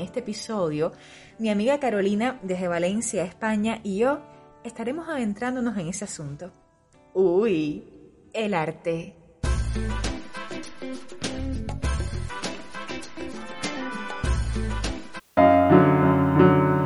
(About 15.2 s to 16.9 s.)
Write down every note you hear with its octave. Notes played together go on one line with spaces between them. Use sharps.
F#2 D#5 F5
D3 F#3
F#2
D3 F#3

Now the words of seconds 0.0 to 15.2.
este episodio mi amiga Carolina desde Valencia, España y yo estaremos adentrándonos en ese asunto. Uy, el arte.